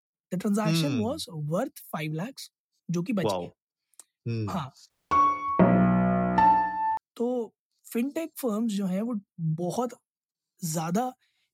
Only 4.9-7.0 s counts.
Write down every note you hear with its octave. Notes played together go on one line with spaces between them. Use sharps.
C#6
B1
A5